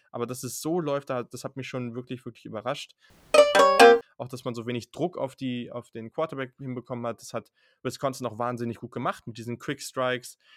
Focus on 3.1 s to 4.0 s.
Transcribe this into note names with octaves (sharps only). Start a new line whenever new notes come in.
D5 D#5
G3 C#5
A#3 C4 F4 G4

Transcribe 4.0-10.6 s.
Auch, dass man so wenig Druck auf die, auf den Quarterback hinbekommen hat, das hat Wisconsin auch wahnsinnig gut gemacht mit diesen Quick Strikes,